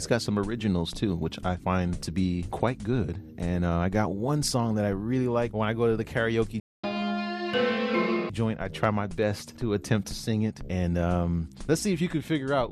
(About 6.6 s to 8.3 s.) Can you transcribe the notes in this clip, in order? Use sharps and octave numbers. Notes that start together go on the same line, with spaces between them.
G#3 F4
A3 A#3 C4 B4
E3 F#3 G#3 F4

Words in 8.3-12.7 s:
joint, I try my best to attempt to sing it. And um, let's see if you can figure out